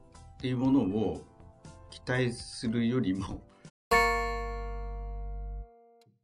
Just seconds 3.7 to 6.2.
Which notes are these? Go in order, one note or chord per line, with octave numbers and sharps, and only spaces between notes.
G1 A#3 C#6 A6 C#7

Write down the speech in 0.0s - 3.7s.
ていうものを期待するよりも、